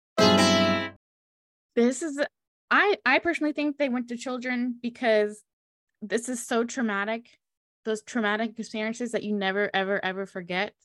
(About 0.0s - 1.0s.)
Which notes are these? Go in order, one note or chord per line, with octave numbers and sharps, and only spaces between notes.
B1 G2 F4 G#4 C5 E5
C4 E4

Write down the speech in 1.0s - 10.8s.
this is i i personally think they went to children because this is so traumatic those traumatic experiences that you never ever ever forget.